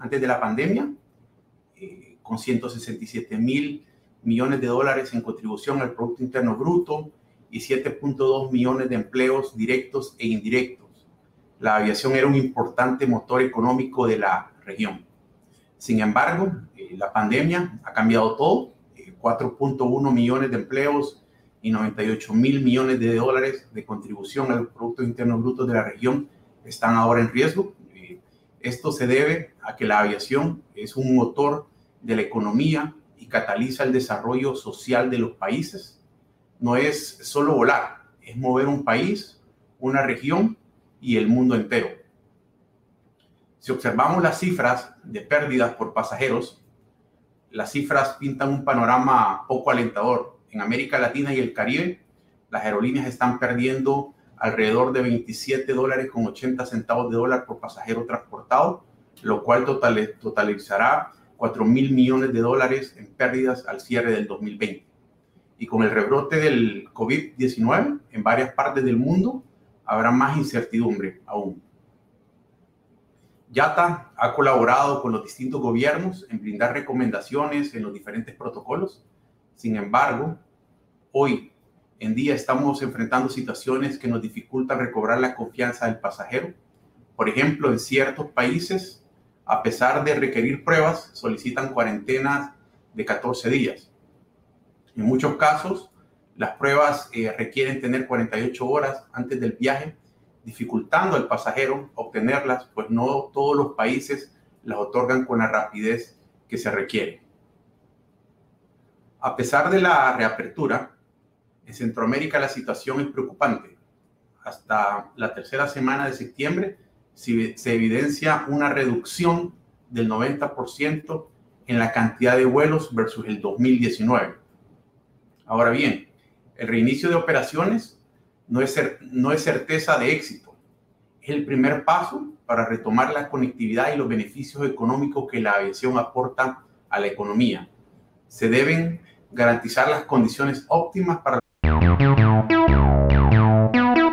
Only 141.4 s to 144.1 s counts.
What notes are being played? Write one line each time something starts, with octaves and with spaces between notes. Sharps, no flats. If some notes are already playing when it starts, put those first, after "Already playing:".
D#2
F2
C#3
A2
E4
C#2
C#2
A2
B3
E4